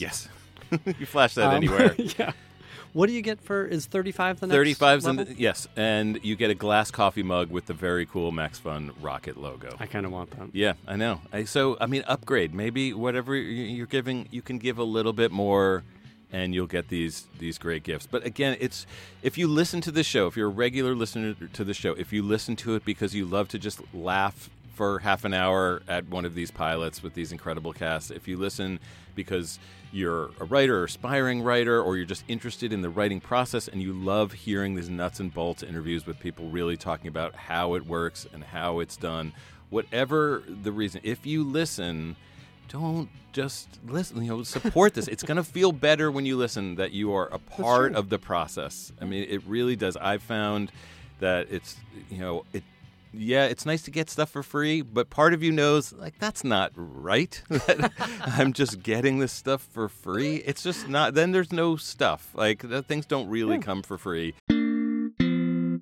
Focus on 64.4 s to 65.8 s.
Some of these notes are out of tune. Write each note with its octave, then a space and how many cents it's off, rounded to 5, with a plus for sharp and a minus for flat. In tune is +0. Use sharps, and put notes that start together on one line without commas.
A#3 -30 D4 +0
F3 -15 B3 +45